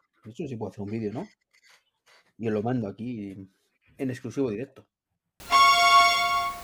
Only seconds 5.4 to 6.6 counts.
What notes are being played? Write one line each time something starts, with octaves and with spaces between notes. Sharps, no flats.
F5 C#6